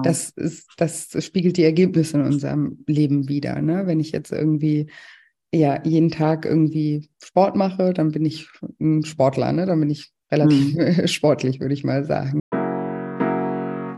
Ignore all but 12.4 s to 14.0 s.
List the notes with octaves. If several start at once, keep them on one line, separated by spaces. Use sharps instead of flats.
C#3 F#3 A#3 E4
C#3 F#3 A#3 E4